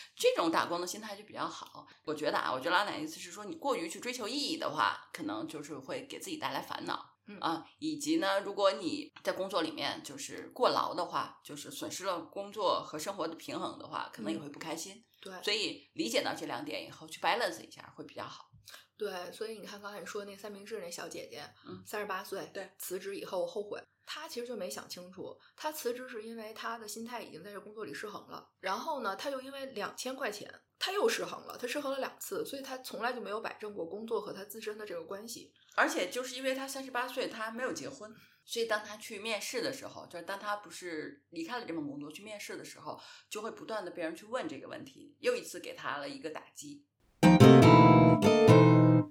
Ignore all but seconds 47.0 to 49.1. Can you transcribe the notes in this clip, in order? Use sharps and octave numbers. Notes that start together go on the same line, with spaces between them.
D#2 F3 D#4 G5
C3 A3 A#3 F#4 D#5
D2 B2 E3 A#3 D#4 E4
A#3 A4 D#5
B2 E3 D#4 C5